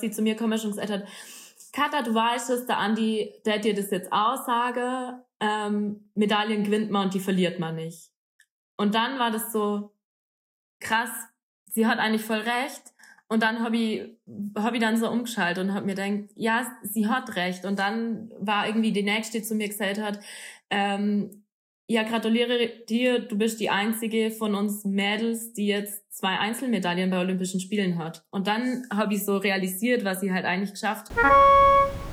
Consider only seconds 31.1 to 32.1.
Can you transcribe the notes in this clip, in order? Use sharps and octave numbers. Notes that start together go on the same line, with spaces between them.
A#4
C#4
C#5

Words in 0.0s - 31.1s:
die zu mir kam und gesagt hat, Katha, du weißt es, der Andi, der dir das jetzt aussage, ähm, Medaillen gewinnt man und die verliert man nicht. Und dann war das so, krass, sie hat eigentlich voll recht. Und dann habe ich, hab ich dann so umgeschaltet und habe mir gedacht, ja, sie hat recht. Und dann war irgendwie die Nächste, die zu mir gesagt hat, ähm, ja, gratuliere dir, du bist die einzige von uns Mädels, die jetzt zwei Einzelmedaillen bei Olympischen Spielen hat. Und dann habe ich so realisiert, was ich halt eigentlich geschafft